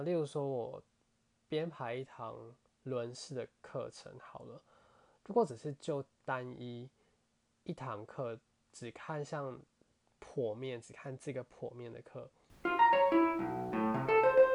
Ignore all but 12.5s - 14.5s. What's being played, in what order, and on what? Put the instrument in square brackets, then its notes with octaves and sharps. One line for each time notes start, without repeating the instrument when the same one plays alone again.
[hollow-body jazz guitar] F4
A#5
C#5
E4
B1
A2
C3
A4
C5
C5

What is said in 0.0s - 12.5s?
例如说，我编排一堂轮式的课程好了。如果只是就单一一堂课，只看像剖面，只看这个剖面的课，